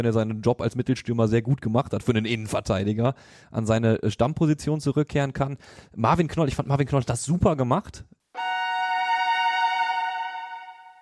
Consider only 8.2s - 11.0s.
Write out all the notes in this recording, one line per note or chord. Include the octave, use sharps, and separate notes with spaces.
F#5 A#5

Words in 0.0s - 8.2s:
er seinen Job als Mittelstürmer sehr gut gemacht hat für einen Innenverteidiger, an seine äh, Stammposition zurückkehren kann. Marvin Knoll, ich fand Marvin Knoll das super gemacht,